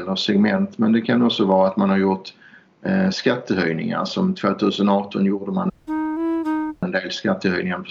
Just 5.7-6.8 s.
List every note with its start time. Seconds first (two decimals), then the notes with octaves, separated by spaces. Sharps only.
5.88 D#4
6.17 E4
6.44 D#4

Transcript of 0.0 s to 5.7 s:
eller segment men det kan också vara att man har gjort eh, skattehöjningar som 2018 gjorde man